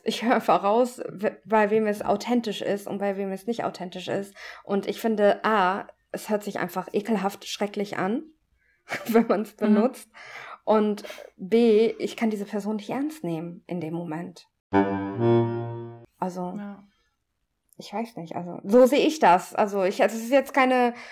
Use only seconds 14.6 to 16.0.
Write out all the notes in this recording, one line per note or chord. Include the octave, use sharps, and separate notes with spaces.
G2
A#2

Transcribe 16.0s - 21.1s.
Also. Ja ich weiß nicht, also so sehe ich das. Also ich, also es ist jetzt keine